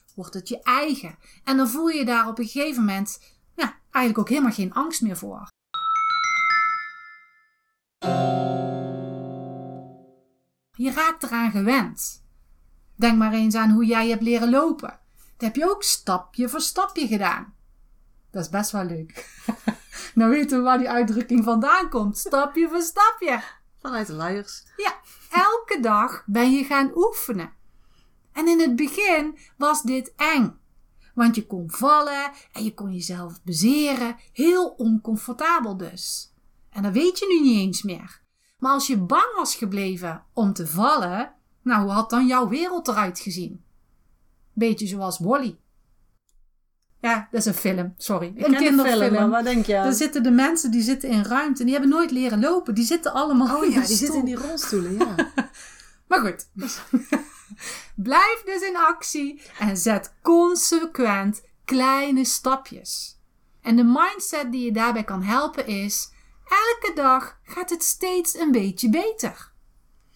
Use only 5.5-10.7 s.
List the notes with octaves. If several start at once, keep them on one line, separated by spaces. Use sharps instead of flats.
E6
C#7
F6
C7
E6
A6
C3 F3 F#3 F4